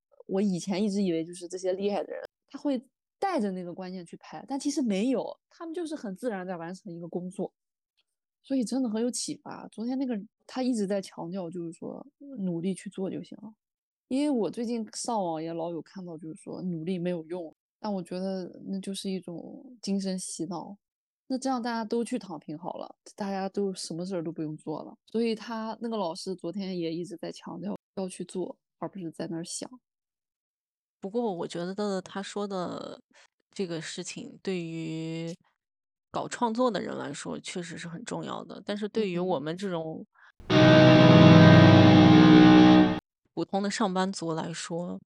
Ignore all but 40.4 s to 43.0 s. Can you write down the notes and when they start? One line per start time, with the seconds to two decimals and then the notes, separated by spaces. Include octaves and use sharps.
40.51 G#2 C3 E3 F#3 D#4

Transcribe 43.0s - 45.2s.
普通的上班族来说，